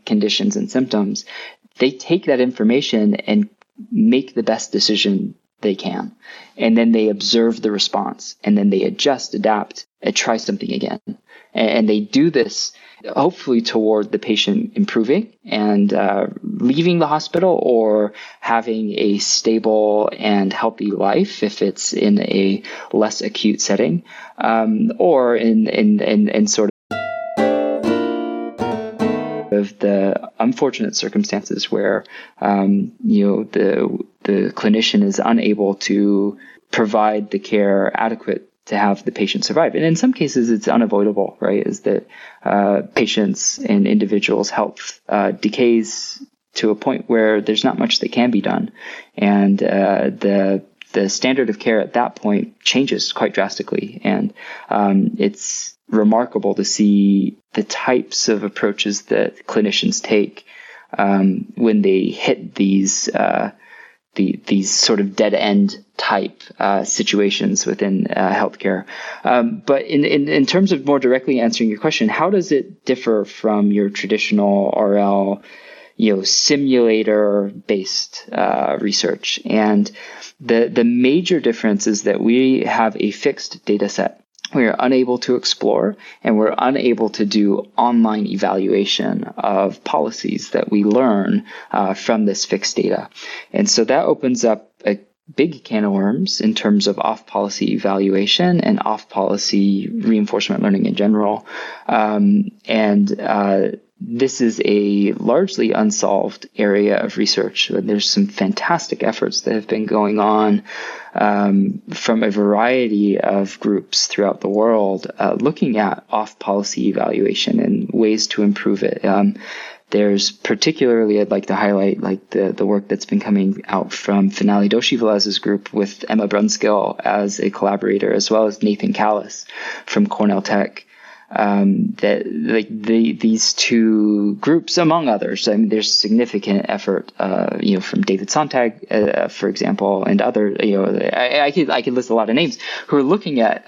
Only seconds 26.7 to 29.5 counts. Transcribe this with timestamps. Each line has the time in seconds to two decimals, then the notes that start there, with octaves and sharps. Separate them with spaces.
26.91 E5 F5
27.37 A3 D4 G4 C5 C#5
27.83 A#3 D4 E4 F4
28.58 E2 A#2 A#4
28.71 A3
28.99 D#3 A3 B3 D#4 A4